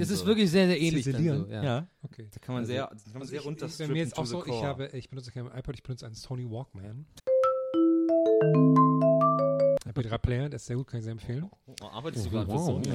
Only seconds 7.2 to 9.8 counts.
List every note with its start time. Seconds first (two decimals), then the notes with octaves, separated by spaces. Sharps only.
7.27 C5
7.44 E6
7.74 E4
8.09 E5
8.26 A4
8.41 D#3
8.55 C4
8.76 C6
9.02 E5
9.21 D6
9.39 C#5
9.60 C#5